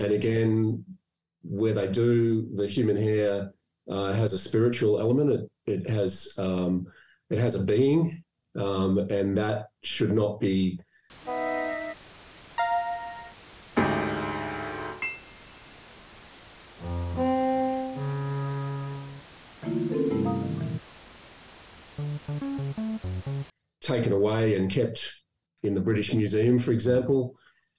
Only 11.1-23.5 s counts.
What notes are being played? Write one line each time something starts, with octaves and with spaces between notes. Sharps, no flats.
B3 D#4 E5
F5 A#5
A1 D2 G#2
C7 E7
F2
C4
C#3
D3 E3 A3 A#3 E4 F4
C4 C#4 A4 A#4 C5
G2 C3 G3 A3 E4
F5 A#5 D#6
D#3
A#2 E3
D3
D3
C#4
C#3
A3
F#2
C#3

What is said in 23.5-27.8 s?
taken away and kept in the British Museum, for example.